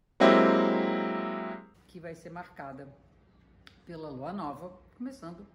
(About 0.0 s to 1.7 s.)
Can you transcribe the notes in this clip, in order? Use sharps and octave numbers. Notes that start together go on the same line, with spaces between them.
F#3 G#3 A#3 C4 E4 G4